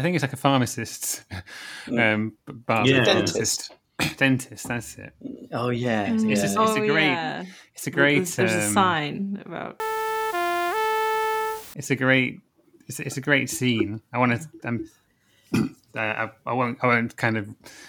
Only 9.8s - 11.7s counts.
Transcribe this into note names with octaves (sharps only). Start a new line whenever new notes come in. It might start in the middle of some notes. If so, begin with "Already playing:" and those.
Already playing: A4
F4
A4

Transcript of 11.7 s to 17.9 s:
It's a great, it's, it's a great scene. I want to, um, uh, I, I won't, I won't kind of